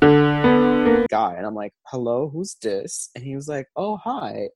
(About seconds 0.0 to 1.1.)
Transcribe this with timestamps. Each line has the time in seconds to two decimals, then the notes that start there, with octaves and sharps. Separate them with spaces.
0.02 D3
0.44 B3
0.86 A#3